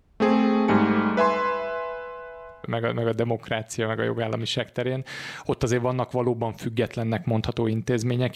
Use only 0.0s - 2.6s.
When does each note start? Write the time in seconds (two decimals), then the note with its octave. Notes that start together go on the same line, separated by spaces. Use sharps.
0.20 A3 C4 G#4
0.68 G#2 G3 A3 G#5 C#7
1.17 B4 E5 G#5 C6